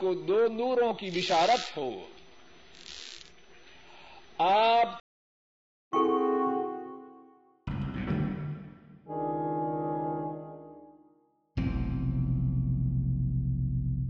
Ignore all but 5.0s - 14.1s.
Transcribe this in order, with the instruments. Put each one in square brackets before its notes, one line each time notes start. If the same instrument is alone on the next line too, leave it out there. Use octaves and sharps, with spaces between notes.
[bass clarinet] C4 [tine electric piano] E4 G#4 [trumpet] F#4 [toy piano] A4 G5 C#6
[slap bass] F#1 C#2
C2
B1 G#2 C3
C#3 F#3 A3 A#3
[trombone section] C#2 D#3 D4 G#4
[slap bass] F1 B1 E3 C4